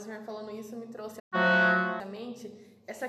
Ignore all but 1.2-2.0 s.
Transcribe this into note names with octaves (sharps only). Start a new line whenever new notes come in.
F3 F#3 A3 F#4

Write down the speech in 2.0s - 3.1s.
à mente essa